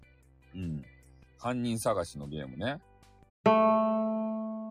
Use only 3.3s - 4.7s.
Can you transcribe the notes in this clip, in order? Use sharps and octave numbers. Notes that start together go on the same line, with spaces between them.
A3